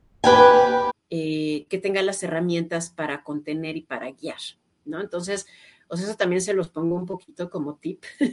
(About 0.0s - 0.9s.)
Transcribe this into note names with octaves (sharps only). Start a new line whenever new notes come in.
G4 B4 G5 G#5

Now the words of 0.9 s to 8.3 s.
eh, que tenga las herramientas para contener y para guiar, ¿no? Entonces, o sea, eso también se los pongo un poquito como tip,